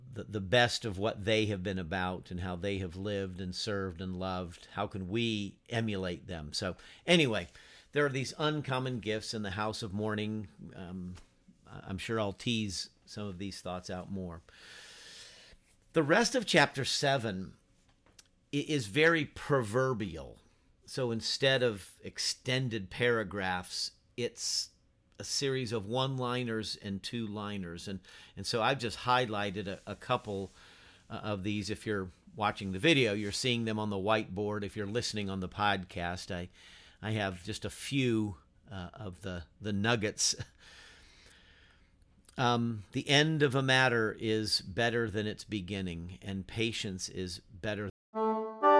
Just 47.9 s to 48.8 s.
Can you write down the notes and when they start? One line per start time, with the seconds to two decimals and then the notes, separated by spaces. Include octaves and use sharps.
48.15 A3
48.62 D4 G4 D5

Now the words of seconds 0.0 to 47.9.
the, the best of what they have been about and how they have lived and served and loved? How can we emulate them? So, anyway, there are these uncommon gifts in the house of mourning. Um, I'm sure I'll tease some of these thoughts out more. The rest of chapter 7 is very proverbial. So instead of extended paragraphs, it's a series of one liners and two liners. And, and so I've just highlighted a, a couple uh, of these. If you're watching the video, you're seeing them on the whiteboard. If you're listening on the podcast, I, I have just a few uh, of the, the nuggets. Um, the end of a matter is better than its beginning, and patience is better